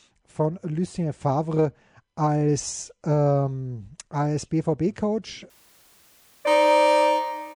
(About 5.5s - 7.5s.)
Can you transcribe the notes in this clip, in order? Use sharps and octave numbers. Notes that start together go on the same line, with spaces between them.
D#4 C5 D5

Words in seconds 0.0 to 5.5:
von Lucien Favre als, ähm, als BVB-Coach.